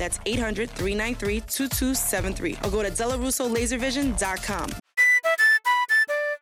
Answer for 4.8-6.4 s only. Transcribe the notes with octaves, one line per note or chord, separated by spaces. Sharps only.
B6
E5
A6
B5
A6
D5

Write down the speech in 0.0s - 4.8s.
That's 800-393-2273. Or go to DellaRussoLaserVision.com.